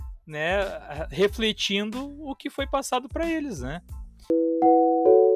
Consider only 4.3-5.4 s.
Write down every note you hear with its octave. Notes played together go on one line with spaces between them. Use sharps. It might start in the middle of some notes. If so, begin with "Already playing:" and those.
Already playing: E4 B4
E4 B4 F#5
F#4 A4 C#5